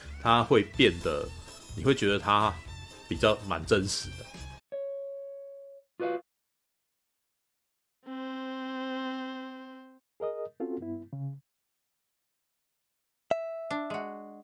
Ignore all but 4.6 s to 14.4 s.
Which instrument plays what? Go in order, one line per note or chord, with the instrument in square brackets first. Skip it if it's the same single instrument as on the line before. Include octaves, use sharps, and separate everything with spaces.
[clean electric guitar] C#5
F4 F#4 B4 D5 F5
[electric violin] C4 C5
[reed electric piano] G#4 A#4 D#5 D#6
C4 C#4 F4 F#4 A4
G2 B3 E4
C#3
[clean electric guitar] E5
[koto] D4
G#3 F#4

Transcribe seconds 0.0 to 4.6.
他会变得你会觉得他比较蛮真实的。